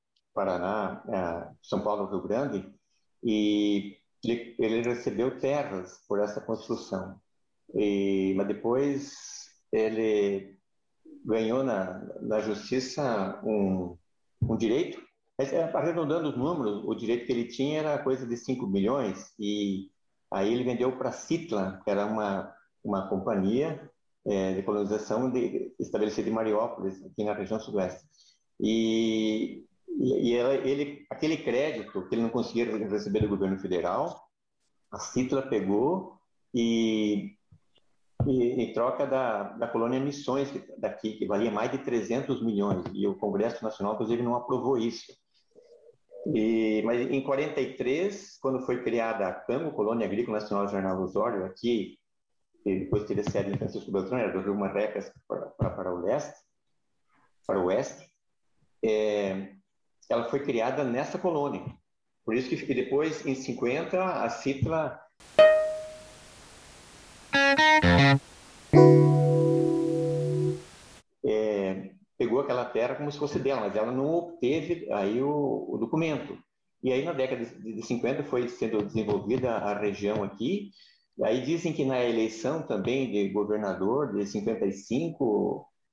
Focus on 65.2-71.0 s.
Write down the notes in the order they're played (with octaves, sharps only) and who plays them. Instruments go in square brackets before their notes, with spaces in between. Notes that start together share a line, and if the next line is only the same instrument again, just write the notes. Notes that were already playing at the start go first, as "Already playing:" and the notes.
[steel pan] D#5
[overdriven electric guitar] C#4
D#4
F2
C#3
[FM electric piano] D3 E4 F#4 B4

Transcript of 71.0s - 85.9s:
é, pegou aquela terra como se fosse dela, mas ela não obteve aí o, o documento. E aí, na década de, de 50, foi sendo desenvolvida a região aqui. Aí dizem que na eleição também de governador de 55,